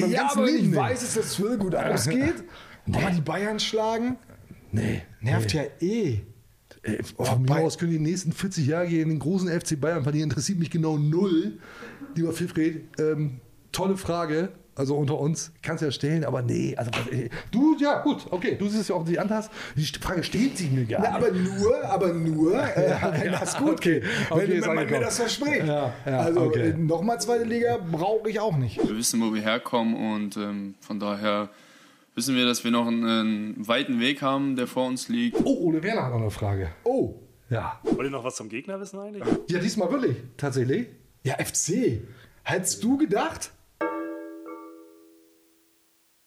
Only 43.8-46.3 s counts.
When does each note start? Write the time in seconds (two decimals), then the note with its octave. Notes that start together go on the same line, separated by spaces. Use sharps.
43.81 E4 G#4 B4 D5
44.46 E4 G#4 B4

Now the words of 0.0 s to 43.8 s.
Ja, aber wenn Leben ich nicht. weiß, dass das Thrill gut ausgeht, aber die Bayern schlagen, Nee. nervt nee. ja eh. Ey, von mir aus können die nächsten 40 Jahre gegen den großen FC Bayern verlieren. Interessiert mich genau null. Lieber Wilfried, ähm, tolle Frage. Also unter uns kannst du ja stellen, aber nee, also äh, du, ja gut, okay, du siehst es ja offensichtlich anders. Die Frage stellt sich mir gar nicht. aber nur, aber nur, äh, wenn das gut okay. geht. Okay, wenn, wenn man mir das verspricht. Ja, ja, also okay. äh, nochmal zweite Liga brauche ich auch nicht. Wir wissen, wo wir herkommen und ähm, von daher wissen wir, dass wir noch einen, einen weiten Weg haben, der vor uns liegt. Oh, Ole Werner hat noch eine Frage. Oh, Ja. Wollt ihr noch was zum Gegner wissen eigentlich? Ja, diesmal wirklich, tatsächlich. ja, FC. Hättest du gedacht,